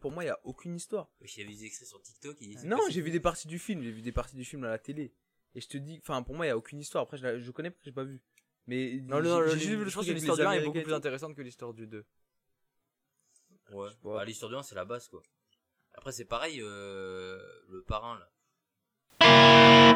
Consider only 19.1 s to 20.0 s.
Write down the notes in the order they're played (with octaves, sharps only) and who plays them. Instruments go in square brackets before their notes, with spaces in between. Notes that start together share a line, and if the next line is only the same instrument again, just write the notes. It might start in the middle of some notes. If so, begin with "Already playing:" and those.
[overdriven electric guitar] A#3 E4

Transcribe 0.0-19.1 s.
pour moi, il y a aucune histoire. J'ai vu des extraits sur TikTok, Non, j'ai vu des parties du film, j'ai vu des parties du film à la télé. Et je te dis, enfin, pour moi, il y a aucune histoire. Après, je, la- je connais pas, j'ai pas vu. Mais Non, non, j'ai- non, j'ai je vu le je pense truc que l'histoire du 1 est beaucoup plus intéressante que l'histoire du 2. Ouais. Bah, l'histoire du 1, c'est la base, quoi. Après, c'est pareil, euh, le parrain, là.